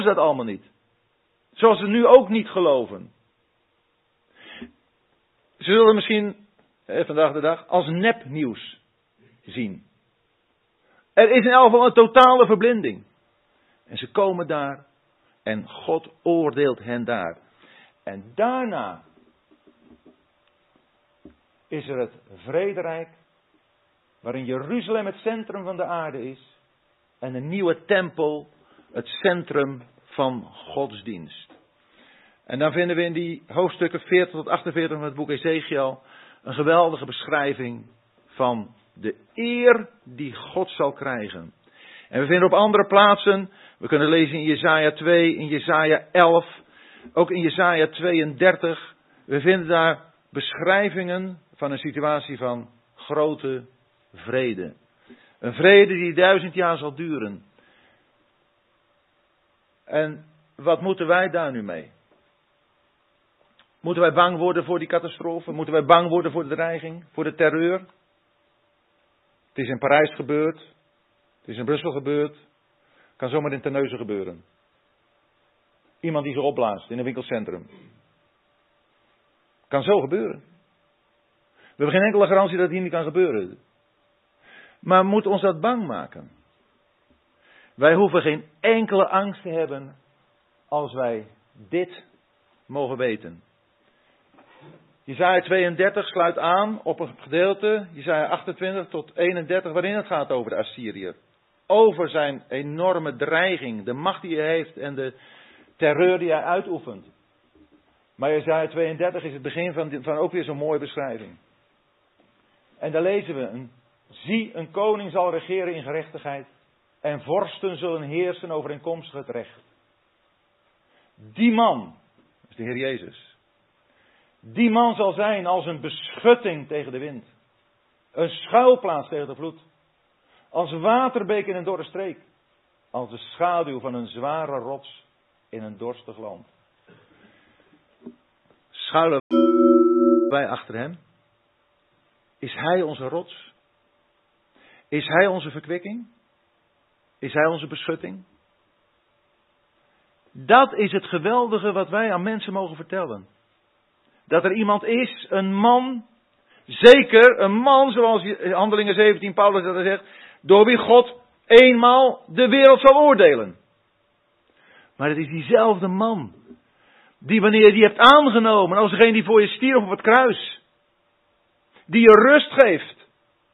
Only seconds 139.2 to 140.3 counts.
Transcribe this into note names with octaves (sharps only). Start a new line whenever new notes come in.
B3 E4 F4 C#5 E6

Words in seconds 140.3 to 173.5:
wij achter hem? Is hij onze rots? Is hij onze verkwikking? Is hij onze beschutting? Dat is het geweldige wat wij aan mensen mogen vertellen. Dat er iemand is, een man, zeker een man zoals Handelingen 17 Paulus dat zegt, door wie God eenmaal de wereld zal oordelen. Maar het is diezelfde man, die wanneer je die hebt aangenomen, als degene die voor je stierf op het kruis, die je rust geeft,